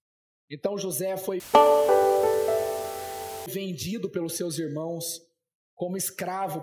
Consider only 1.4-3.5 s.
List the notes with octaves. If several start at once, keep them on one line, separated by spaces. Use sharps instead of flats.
D4 A4
G4 B4
A4
E5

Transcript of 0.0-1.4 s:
Então José foi